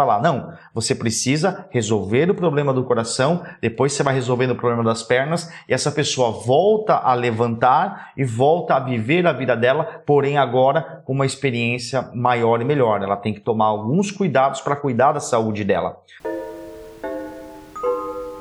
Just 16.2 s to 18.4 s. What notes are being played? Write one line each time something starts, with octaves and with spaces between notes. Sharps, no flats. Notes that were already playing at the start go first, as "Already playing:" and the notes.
E4 A4 C5 D#5
D#4 G4 C5 E5
D#6
D#4 G4 B4 C6